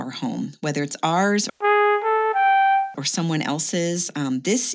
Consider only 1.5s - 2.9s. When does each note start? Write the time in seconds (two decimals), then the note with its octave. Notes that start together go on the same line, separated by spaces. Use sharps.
1.63 G#4
2.03 A4
2.34 G5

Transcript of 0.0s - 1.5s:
our home, whether it's ours